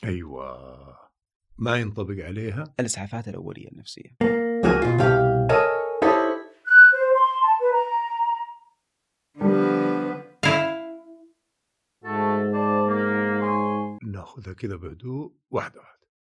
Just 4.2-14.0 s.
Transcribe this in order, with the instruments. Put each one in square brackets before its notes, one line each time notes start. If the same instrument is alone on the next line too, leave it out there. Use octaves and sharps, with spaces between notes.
[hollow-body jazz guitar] A#3
C#2 F3 A#3 F#4 A#4 G#5
B2 F4
C2 B2 G4 F5
A4 A#4 C#5 D#5 G#5
D#4 E4 G4 A4 C5 C#5
[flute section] F#6
C5
C6
A5
B4
A#5
[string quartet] D3 F3 B3 [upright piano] G3
[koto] E4 F5
[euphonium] G#2 [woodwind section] A3 F#4 A4
[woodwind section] C5 D5 A5
A#3
C#5 G#5 C6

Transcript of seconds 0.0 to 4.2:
أيوه ما ينطبق عليها الإسعافات الأولية النفسية.